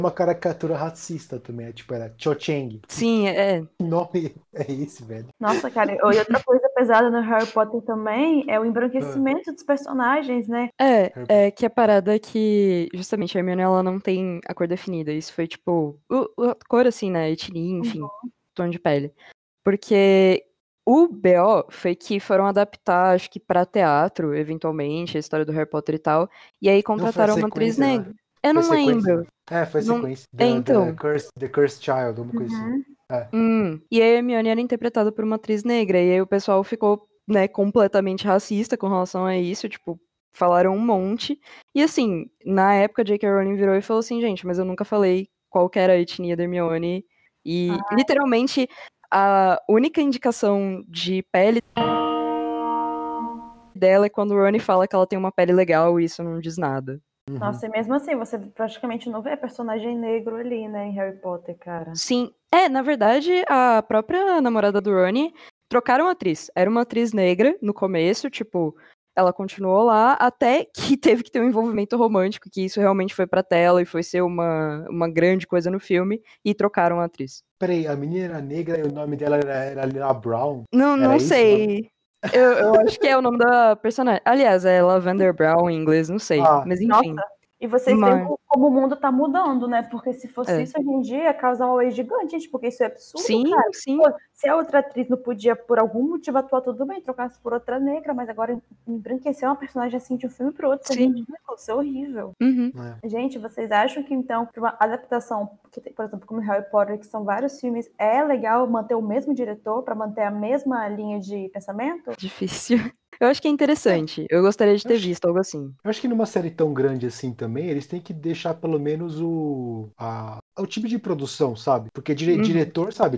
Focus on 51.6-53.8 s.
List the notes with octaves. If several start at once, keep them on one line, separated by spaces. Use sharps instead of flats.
A#3 D#4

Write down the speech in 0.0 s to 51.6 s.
uma caricatura racista também. É tipo, era Cho Chang. Sim, é. Que nome é esse, velho? Nossa, cara, e outra coisa pesada no Harry Potter também é o embranquecimento dos personagens, né? É, é que a parada é que, justamente, a Hermione, ela não tem a cor definida. Isso foi, tipo, o, a cor, assim, né, etnia, enfim, tom de pele. Porque o BO foi que foram adaptar, acho que pra teatro, eventualmente, a história do Harry Potter e tal, e aí contrataram uma atriz sequência, né? negra. Eu não Foi sequência? lembro. É, foi a Não- sequência. é, então. The, Cursed, The Cursed Child, uma coisa Uhum. assim. Hum, e a Hermione era interpretada por uma atriz negra, e aí o pessoal ficou, né, completamente racista com relação a isso, tipo, falaram um monte. E assim, na época, J.K. Rowling virou e falou assim, gente, mas eu nunca falei qual que era a etnia da Hermione. E literalmente a única indicação de pele